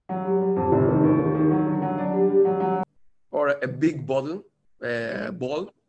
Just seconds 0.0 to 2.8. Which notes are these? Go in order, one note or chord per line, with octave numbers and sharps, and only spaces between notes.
F#3
G3
G3
F2
F1
D#3
D#2
D#3
D#3
F#3
D3
F#3
D4
G3
G3
F#3
F#3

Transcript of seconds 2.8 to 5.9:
or a big bottle, uh, ball,